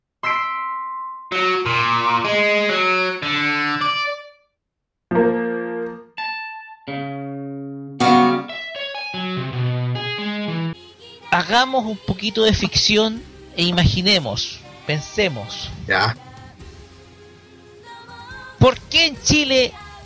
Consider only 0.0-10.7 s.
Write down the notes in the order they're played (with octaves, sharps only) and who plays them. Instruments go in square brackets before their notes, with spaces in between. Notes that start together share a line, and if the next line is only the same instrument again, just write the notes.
[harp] C6 E6 B6 C7 D7
[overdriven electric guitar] F#3
A#2
G#3
F#3
D3
D5
[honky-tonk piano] F3 A#3
[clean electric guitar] A5
C#3
[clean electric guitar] C#3 F#3 G3 [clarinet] B3 [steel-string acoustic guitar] F#4 F5
[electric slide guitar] E5
C#5
G#5
F#3
C3
B2
G#4
G#3
E3